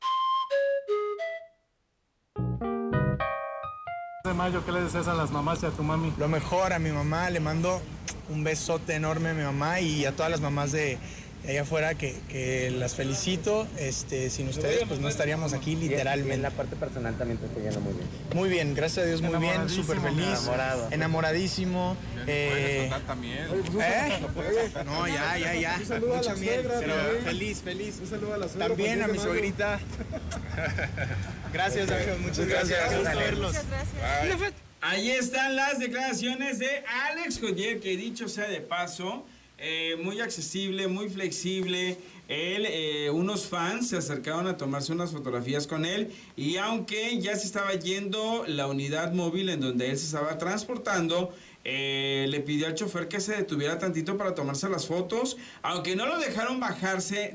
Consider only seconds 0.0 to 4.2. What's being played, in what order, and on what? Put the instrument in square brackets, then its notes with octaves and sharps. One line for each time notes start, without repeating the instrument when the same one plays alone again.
[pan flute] C6
C#5
G#4
E5
[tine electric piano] B1 G#4
A#3 G4
G1 C2 B4 D#5
C#5 D#5 E5 G5 C#6
D#6
F5